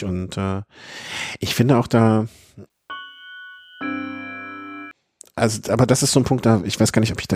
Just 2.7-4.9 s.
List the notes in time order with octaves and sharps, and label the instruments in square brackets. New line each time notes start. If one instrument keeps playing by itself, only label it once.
[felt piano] C#6 [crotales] F#6 F#7 G7
[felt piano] G2 C4 [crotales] E6 G#6 D7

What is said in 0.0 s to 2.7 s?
Und äh, ich finde auch da,